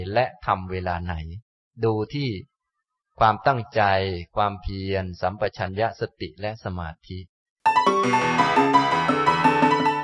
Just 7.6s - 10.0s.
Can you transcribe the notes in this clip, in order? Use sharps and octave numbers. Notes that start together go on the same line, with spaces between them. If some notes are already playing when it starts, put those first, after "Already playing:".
A5
B5
G3 C#6
B2
A5
E2
C#2 B5
C#3 A5
C#2 B5
E2 B5
D3 E6
E2 B5
D3 A5
D3 A5
B5
D3
A5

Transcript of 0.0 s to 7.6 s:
และทำเวลาไหนดูที่ความตั้งใจความเพียร สัมปชัญญะสติและสมาธิ